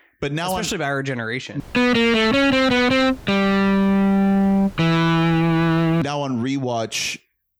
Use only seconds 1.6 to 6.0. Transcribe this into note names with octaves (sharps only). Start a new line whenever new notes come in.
B3
A#3
A3
C#4
C4
B3
C4
G3
E3